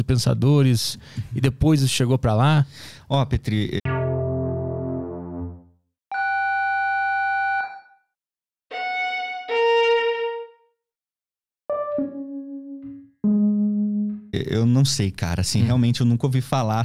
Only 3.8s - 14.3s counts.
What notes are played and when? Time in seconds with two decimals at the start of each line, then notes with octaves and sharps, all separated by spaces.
3.85 F2 C3
6.12 G5 F#6
8.71 F#5
9.48 A#4
11.70 D5
11.98 C#4
13.24 G#3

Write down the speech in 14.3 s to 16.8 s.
eu não sei, cara. Assim, hum. realmente eu nunca ouvi falar